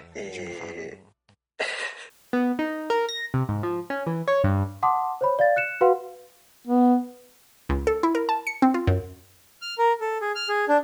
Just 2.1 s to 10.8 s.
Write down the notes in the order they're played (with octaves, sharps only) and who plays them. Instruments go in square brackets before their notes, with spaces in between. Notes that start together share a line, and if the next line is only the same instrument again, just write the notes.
[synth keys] B3
D#4
A#4
A#6
C3
G#2
F3
C#4
E3
C#5
G2
[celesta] F#5 A5 C6 D6 D#6
C5 C#5 B5
D5 F5 A6
F#6 C#7 E7
F#4 B4 F5 F#5 C6
[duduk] B3
[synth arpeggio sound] C#2
A4
E4
A#4
A5
C#7
C4
F4
F#2
[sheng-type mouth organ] F6
A#4
A4
G#4
F6
G#4
D4